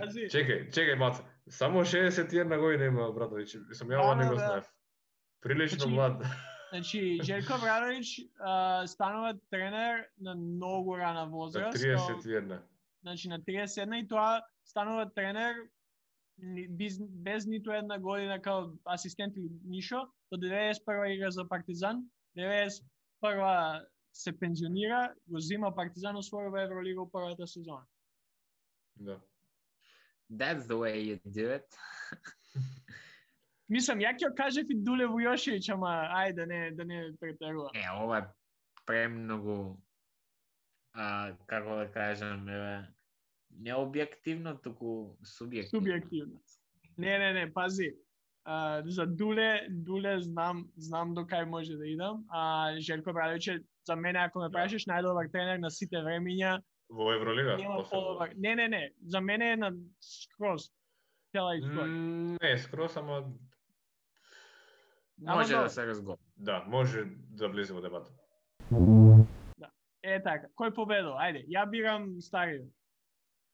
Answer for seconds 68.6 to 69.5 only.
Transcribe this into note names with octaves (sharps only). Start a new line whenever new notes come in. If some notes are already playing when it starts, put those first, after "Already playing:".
A#2
F2
A2